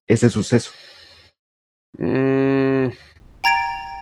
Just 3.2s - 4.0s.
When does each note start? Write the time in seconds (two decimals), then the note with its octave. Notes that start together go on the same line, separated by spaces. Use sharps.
3.44 G5 A#5 G#6 A6 D7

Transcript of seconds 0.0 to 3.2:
Ese suceso? Mm,